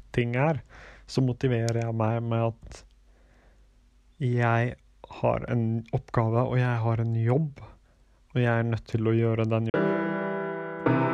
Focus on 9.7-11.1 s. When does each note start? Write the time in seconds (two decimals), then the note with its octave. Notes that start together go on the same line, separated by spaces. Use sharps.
9.74 E3 G3
10.86 C3 E3